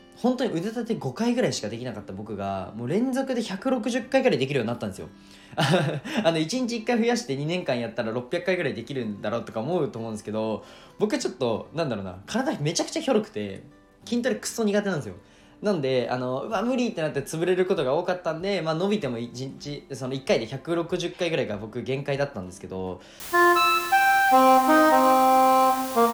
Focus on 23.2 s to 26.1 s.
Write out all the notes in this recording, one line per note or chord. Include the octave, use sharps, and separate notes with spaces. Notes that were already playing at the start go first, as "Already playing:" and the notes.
F4
E6
G5
C4
D#4
C4
A#3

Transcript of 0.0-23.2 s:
本当に腕立て5回ぐらいしかできなかった僕がもう連続で160回ぐらいできるようになったんですよ。あの1日1回増やして2年間やったら600回ぐらいできるんだろうとか思うと思うんですけど 僕ちょっとなんだろうな体めちゃくちゃ広くて筋トレクソ苦手なんですよ。なんであのうわ無理ってなって潰れることが多かったんで、まあ、伸びても1日その1回で160回ぐらいが僕限界だったんですけど